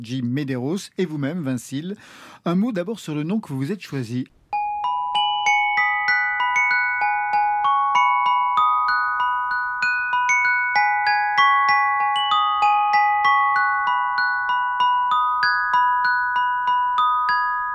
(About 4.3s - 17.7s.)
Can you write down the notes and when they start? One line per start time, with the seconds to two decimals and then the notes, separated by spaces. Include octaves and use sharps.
4.53 G#5
4.84 B5
5.15 G#5 F#7
5.46 G#5 C#7
5.77 D#6 B6
6.08 F#6 B6
6.40 B5
6.56 C#7
6.71 F#6
7.01 G#5
7.33 G#5
7.64 C#6
7.95 B5 C#7
8.26 B5
8.57 D#6
8.88 F#6
9.20 B5
9.51 F#6
9.82 F#6 D#7
10.13 B5
10.29 C#7
10.45 F#6
10.76 G#5 B6
11.07 G#5 G#6
11.38 C#6 B6
11.69 G#5 B6
12.00 G#5
12.16 F#7
12.31 D#6
12.62 G#5 D#7
12.93 G#5 B6
13.25 C#6 B6
13.56 F#6
13.87 B5
14.18 F#6
14.49 B5
14.80 B5
15.11 D#6
15.43 F#6 G#6
15.74 B5
16.05 F#6
16.36 B5
16.67 B5
16.98 D#6
17.29 B5 G#6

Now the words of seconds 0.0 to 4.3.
G. Medeiros et vous-même, Vincile. Un mot d'abord sur le nom que vous vous êtes choisi.